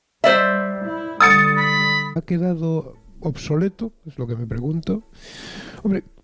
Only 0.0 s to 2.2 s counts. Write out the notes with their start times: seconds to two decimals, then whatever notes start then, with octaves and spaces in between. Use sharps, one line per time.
0.24 G3 C5 D5 E5
0.85 E4
1.20 D3 G3 D#6 A6 C#7
1.57 B5